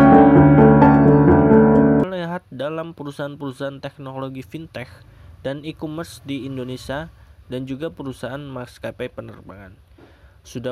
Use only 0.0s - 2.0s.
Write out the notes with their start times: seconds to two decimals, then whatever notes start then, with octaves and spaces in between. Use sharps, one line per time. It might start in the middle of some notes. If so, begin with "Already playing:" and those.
Already playing: D2 A3 C#4 G5
0.12 D3
0.35 D2
0.58 A3
0.81 C#4 A5
1.05 D3
1.28 D2
1.50 A3
1.74 C#4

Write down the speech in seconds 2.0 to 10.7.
lihat dalam perusahaan-perusahaan teknologi fintech dan e-commerce di Indonesia dan juga perusahaan maskapai penerbangan. Sudah